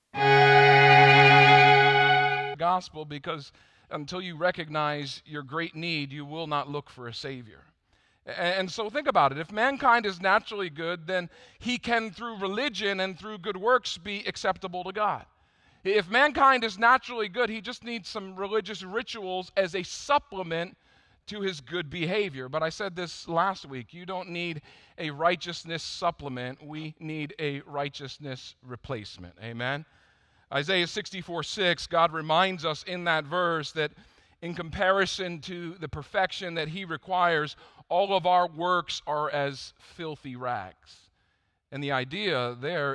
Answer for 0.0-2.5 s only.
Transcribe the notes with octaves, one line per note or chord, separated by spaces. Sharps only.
C#3 G#4 F#5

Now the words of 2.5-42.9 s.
gospel because until you recognize your great need, you will not look for a Savior. And so think about it. If mankind is naturally good, then he can, through religion and through good works, be acceptable to God. If mankind is naturally good, he just needs some religious rituals as a supplement to his good behavior. But I said this last week you don't need a righteousness supplement, we need a righteousness replacement. Amen? Isaiah 64 6, God reminds us in that verse that in comparison to the perfection that he requires, all of our works are as filthy rags. And the idea there